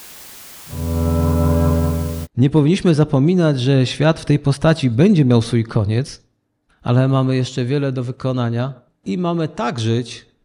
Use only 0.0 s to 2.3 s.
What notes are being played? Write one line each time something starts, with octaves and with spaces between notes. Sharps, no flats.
E2 D3